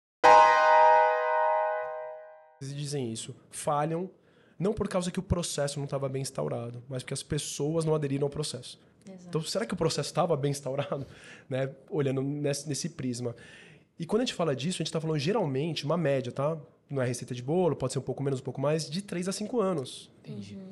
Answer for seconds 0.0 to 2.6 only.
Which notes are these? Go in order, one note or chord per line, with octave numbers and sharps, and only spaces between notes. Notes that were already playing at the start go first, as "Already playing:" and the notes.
B4 D#5 G5 G#5 A#5 C6